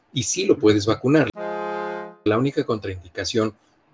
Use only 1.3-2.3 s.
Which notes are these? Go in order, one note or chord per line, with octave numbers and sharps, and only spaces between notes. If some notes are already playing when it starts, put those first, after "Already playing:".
F3 G#3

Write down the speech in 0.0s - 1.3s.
Y sí lo puedes vacunar.